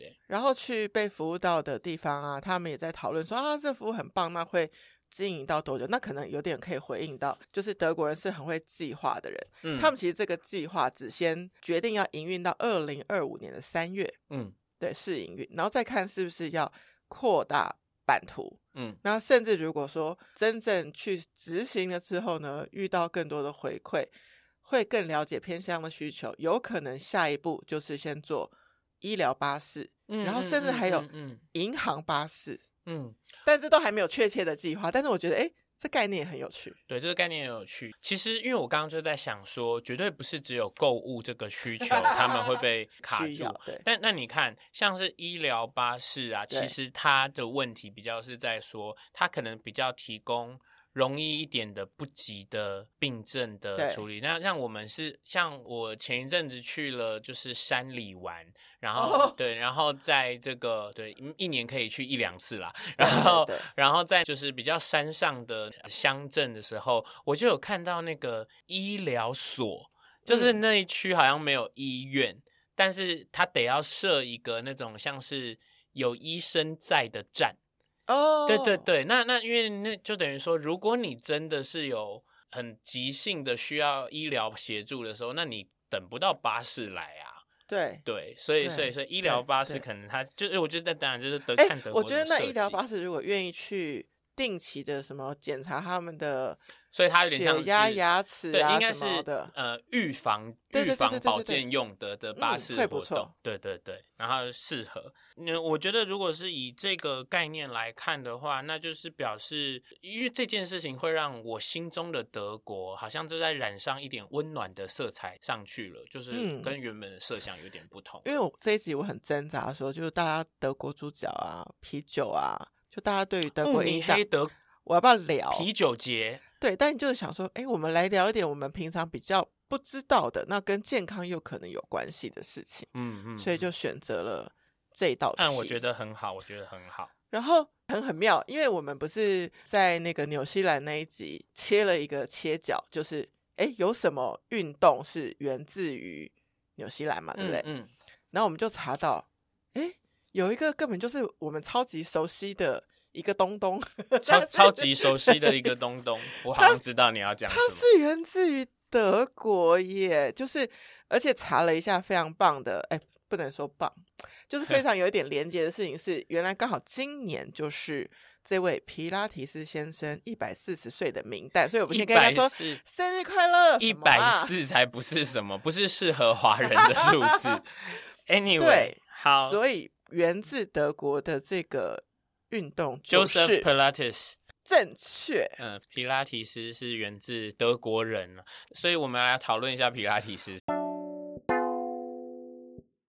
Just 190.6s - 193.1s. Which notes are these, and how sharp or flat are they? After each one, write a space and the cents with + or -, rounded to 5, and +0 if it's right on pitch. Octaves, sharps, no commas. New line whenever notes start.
F#3 +0 D4 +0 E5 +0
B3 +30 F4 +0 G#4 +35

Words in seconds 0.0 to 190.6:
哎，然后去被服务到的地方啊，他们也在讨论说啊，这服务很棒，那会经营到多久？那可能有点可以回应到，就是德国人是很会计划的人。嗯，他们其实这个计划只先决定要营运到二零二五年的三月。嗯，对，试营运，然后再看是不是要扩大版图。嗯，那甚至如果说真正去执行了之后呢，遇到更多的回馈，会更了解偏向的需求，有可能下一步就是先做医疗巴士，嗯，然后甚至还有银行巴士。嗯，但这都还没有确切的计划。但是我觉得，哎，这概念也很有趣。对，这个概念也有趣。其实，因为我刚刚就在想说，绝对不是只有购物这个需求，他们会被卡住。对。但那你看，像是医疗巴士啊，其实它的问题比较是在说，它可能比较提供。容易一点的不急的病症的处理，那像我们是像我前一阵子去了就是山里玩，然后、哦、对，然后在这个对一年可以去一两次啦， 然后然后在就是比较山上的乡镇的时候，我就有看到那个医疗所，就是那一区好像没有医院，嗯、但是他得要设一个那种像是有医生在的站。哦，oh. 对对对，那那因为那就等于说，如果你真的是有很急性的需要医疗协助的时候，那你等不到巴士来啊。对对，所以所以所以医疗巴士可能他就是，我觉得当然就是得看德国。我觉得那医疗巴士如果愿意去定期的什么检查他们的。所以它有点像牙齿对，应该是呃预防预防保健用的的巴士活动，对对对，然后适合。那我觉得如果是以这个概念来看的话，那就是表示，因为这件事情会让我心中的德国好像就在染上一点温暖的色彩上去了，就是跟原本的设想有点不同。因为我这一集我很挣扎说，就是大家德国猪脚啊、啤酒啊，就大家对于德国印象，我要不要聊啤酒节？对，但你就是想说，哎，我们来聊一点我们平常比较不知道的，那跟健康又可能有关系的事情。嗯嗯，所以就选择了这一道题。但我觉得很好，我觉得很好。然后很很妙，因为我们不是在那个纽西兰那一集切了一个切角，就是哎，有什么运动是源自于纽西兰嘛？对不对？嗯。嗯，然后我们就查到，哎，有一个根本就是我们超级熟悉的。一个东东，超超级熟悉的一个东东， 我好像知道你要讲什么。它是源自于德国耶，就是而且查了一下，非常棒的，哎，不能说棒，就是非常有一点连接的事情是，原来刚好今年就是这位皮拉提斯先生一百四十岁的明代，所以我们先跟他说生日快乐。一百四才不是什么，不是适合华人的数字。Anyway，好，所以源自德国的这个。运动 Joseph Pilates 正确，嗯，皮拉提斯是源自德国人，所以我们来讨论一下皮拉提斯。